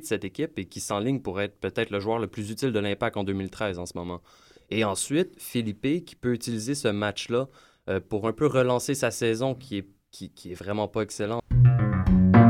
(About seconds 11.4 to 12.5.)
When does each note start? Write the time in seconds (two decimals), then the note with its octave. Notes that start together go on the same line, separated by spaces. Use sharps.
11.51 B2
11.65 A#2
11.79 G#2
11.92 F#2
12.06 F#2
12.34 A#2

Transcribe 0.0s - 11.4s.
cette équipe et qui s'enligne pour être peut-être le joueur le plus utile de l'Impact en 2013 en ce moment. Et ensuite, Philippe qui peut utiliser ce match-là euh, pour un peu relancer sa saison qui est qui, qui est vraiment pas excellent